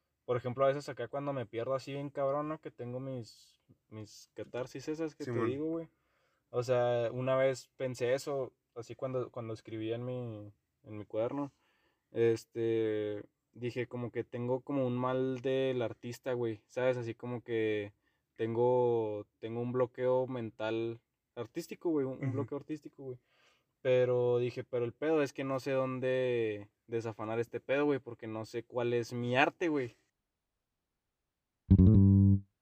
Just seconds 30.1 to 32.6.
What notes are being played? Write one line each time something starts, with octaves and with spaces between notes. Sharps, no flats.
G2
F#2
A2
G2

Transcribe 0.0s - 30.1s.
por ejemplo, a veces acá cuando me pierdo así bien cabrón, ¿no? Que tengo mis, mis catarsis esas que te digo, güey. O sea, una vez pensé eso, así cuando, cuando escribía en mi, en mi cuaderno, este, dije como que tengo como un mal del artista, güey, ¿sabes? Así como que tengo, tengo un bloqueo mental artístico, güey, un, bloqueo artístico, güey. Pero dije, pero el pedo es que no sé dónde desafanar este pedo, güey, porque no sé cuál es mi arte, güey.